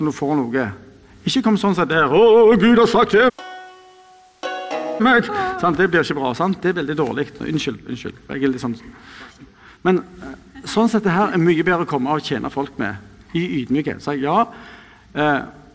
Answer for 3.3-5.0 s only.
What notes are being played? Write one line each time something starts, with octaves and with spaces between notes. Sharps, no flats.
F#4
F#4 C#5
D#3 E3 B3